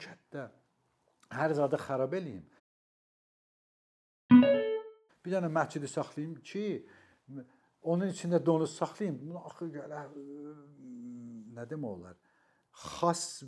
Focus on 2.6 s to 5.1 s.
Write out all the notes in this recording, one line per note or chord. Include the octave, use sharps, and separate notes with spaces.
B3
C#5
A4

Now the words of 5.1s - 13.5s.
bir dənə məscidi saxlayım ki, onun içində donuz saxlayım. Bunu axı gələ nə demək olar? Xas